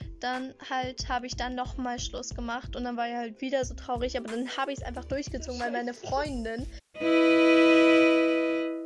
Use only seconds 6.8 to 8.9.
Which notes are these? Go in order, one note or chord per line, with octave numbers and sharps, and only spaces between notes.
E4 B4 D#5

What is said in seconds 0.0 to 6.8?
dann halt habe ich dann nochmal Schluss gemacht und dann war er halt wieder so traurig. Aber dann habe ich es einfach durchgezogen, weil meine Freundin